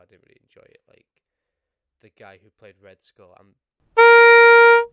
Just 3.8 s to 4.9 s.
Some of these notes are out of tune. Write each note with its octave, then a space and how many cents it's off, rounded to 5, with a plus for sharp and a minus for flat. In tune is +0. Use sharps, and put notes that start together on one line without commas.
A#4 +5